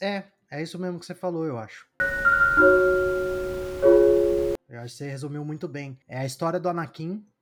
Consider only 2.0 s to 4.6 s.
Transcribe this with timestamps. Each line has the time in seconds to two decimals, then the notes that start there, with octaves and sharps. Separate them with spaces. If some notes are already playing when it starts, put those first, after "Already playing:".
Already playing: C#5 F#6 A#6
2.25 F6
2.32 F#6
2.40 F6
2.57 D#4 F#4 C#5 F6
3.82 F4 G#4 C#5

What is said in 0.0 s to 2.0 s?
É, é isso mesmo que você falou, eu acho.